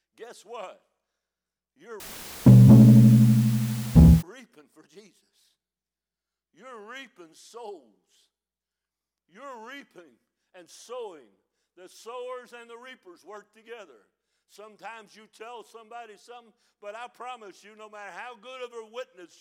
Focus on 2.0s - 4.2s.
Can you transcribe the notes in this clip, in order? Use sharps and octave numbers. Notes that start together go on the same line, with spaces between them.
B2 G3 B3
B2 G#3 A3 C#4
D#1 C2 E3 A#3